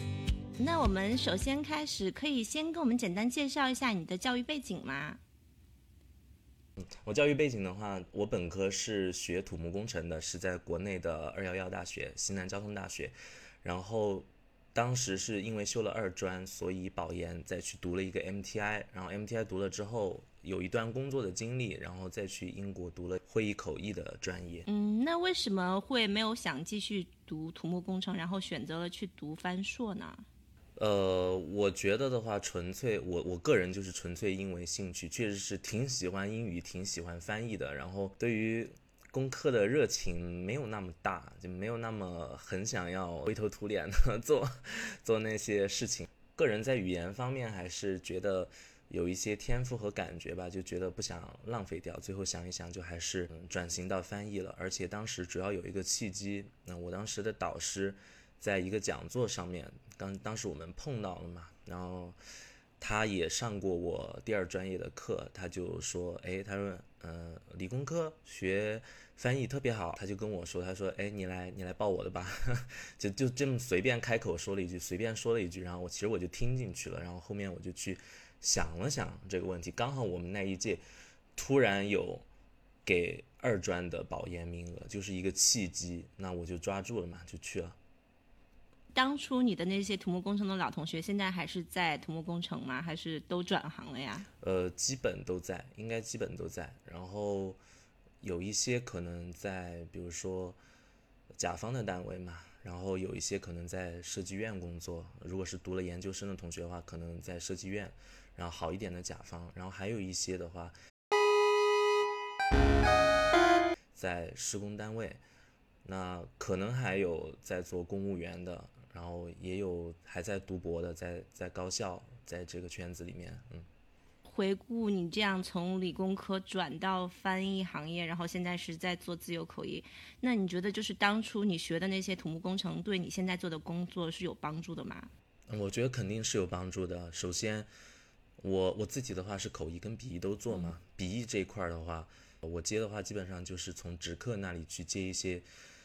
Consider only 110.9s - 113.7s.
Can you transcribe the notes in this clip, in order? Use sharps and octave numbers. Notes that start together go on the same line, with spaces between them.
G#4 B5
G5
G1 C#2 C#3
D#5 F#5 G#5
E4 F4 F5